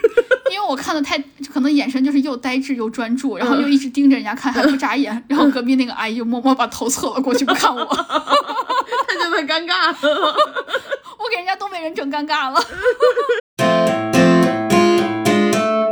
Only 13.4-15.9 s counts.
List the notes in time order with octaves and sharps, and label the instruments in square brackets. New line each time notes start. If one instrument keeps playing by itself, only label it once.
[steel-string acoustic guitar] F3 A3 C4 F4
A2
F3 A3 C4 F4
A2
G#3 D4 F4
A2
G#3 D4 F4
A3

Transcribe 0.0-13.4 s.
因为我看的太，可能眼神就是又呆滞又专注，然后又一直盯着人家看，还不眨眼。然后隔壁那个阿姨就默默把头侧了过去，不看我。他就很尴尬了。我给人家东北人整尴尬了。